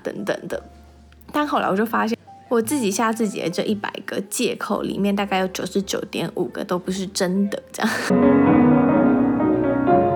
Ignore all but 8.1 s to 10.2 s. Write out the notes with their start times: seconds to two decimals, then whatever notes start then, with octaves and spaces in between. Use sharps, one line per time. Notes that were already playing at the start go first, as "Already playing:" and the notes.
Already playing: F#1 F#2 C#3 G#3 B3
8.22 C#4
8.46 G#1 G#2 D#3 G#3 B3
8.70 C#4
8.89 D#4
8.93 B1 A#2 G#3 B3 C#4
9.17 C#4
9.40 B1 B2 F#3 D#4
9.64 C#4
9.87 F#2 C#3 G#3 F4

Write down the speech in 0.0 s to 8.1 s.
等等的。但后来我就发现。我自己吓自己的这一百个借口里面，大概有九十九点五个都不是真的，这样，